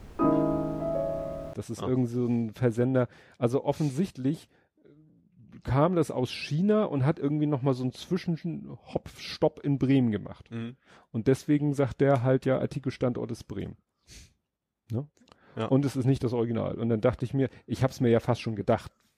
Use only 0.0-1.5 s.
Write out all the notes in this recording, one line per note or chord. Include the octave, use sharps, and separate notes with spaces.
D#3 G#3 C#4 E4 D#6
E5
C#5